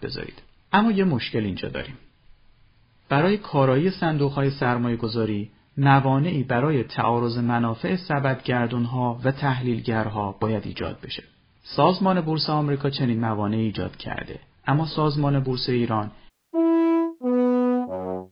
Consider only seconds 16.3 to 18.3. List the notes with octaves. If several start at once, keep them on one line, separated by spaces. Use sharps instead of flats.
E4
B3
F#2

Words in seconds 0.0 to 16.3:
بذارید. اما یه مشکل اینجا داریم. برای کارایی صندوق های سرمایه گذاری موانعی برای تعارض منافع سبدگردون ها و تحلیلگرها باید ایجاد بشه. سازمان بورس آمریکا چنین موانعی ایجاد کرده. اما سازمان بورس ایران